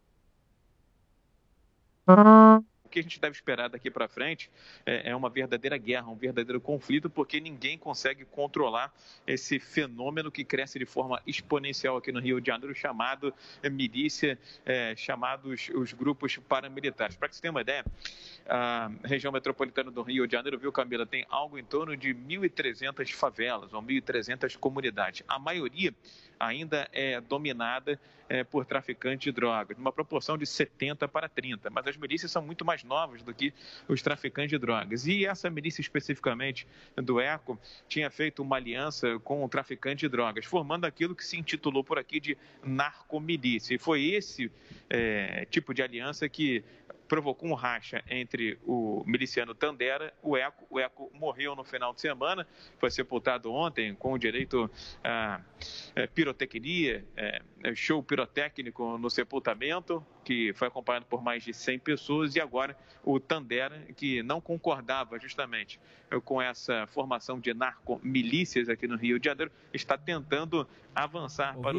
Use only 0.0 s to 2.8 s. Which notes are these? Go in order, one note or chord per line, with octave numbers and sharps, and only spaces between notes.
F#3
G#3
A3